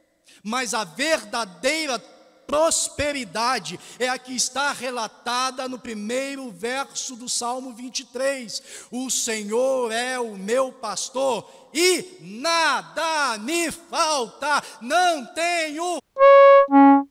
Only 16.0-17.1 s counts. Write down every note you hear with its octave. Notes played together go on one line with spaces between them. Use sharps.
C#5
C#4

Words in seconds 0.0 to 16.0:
mas a verdadeira prosperidade é a que está relatada no primeiro verso do Salmo 23. O Senhor é o meu pastor e nada me falta, não tenho